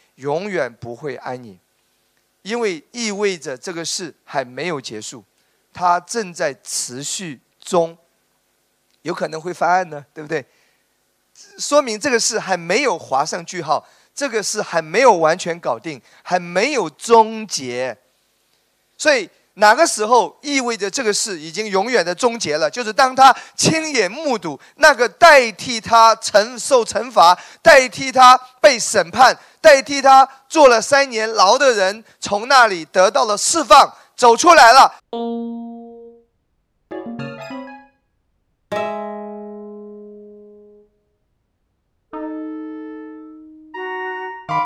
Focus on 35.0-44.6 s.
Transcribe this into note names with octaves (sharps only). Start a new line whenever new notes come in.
A#3
E4 F#4 G#4 C#5 D5
A#3
C#3 A#3 C#5 A5 D#6 F6
E5 F5 G#5 A5 D#6 D#7
C4 C#5 B5
G#5
G#3 E5
D#4 A4
F#4 A#5
D#3 F5 B5 C6 D6